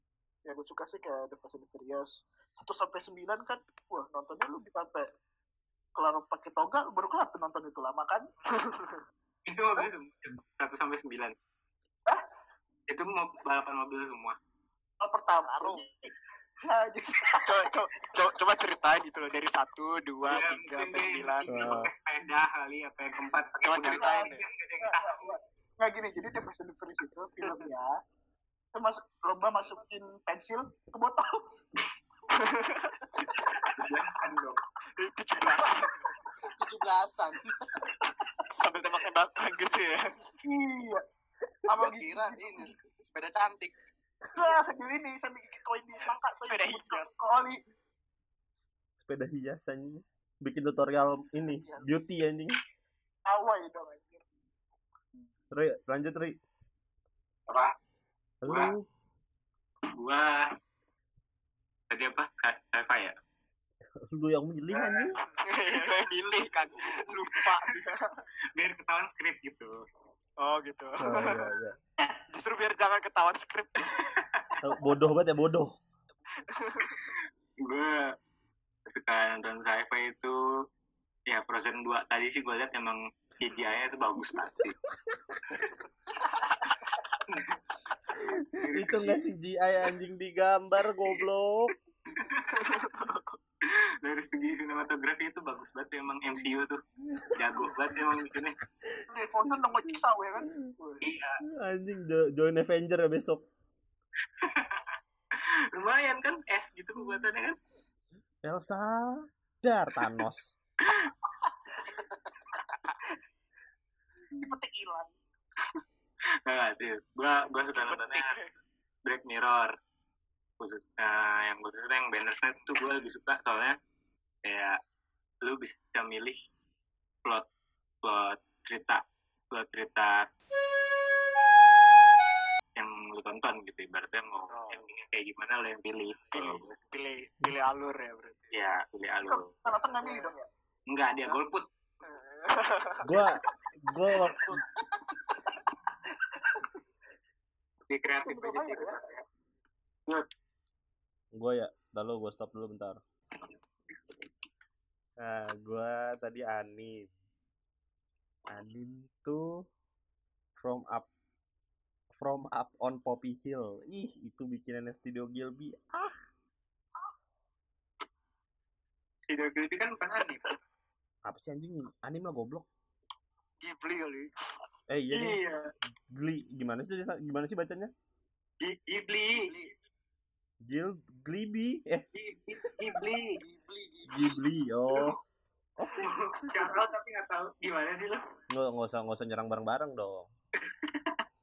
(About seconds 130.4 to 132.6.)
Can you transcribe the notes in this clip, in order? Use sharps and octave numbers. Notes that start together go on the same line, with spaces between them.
C#5
G#5
F#5